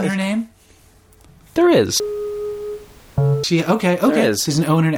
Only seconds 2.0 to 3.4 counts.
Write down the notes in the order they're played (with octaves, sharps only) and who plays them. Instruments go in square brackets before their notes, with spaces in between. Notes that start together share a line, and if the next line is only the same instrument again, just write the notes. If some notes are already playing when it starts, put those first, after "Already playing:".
Already playing: [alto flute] G#4
[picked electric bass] C#3 [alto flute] A4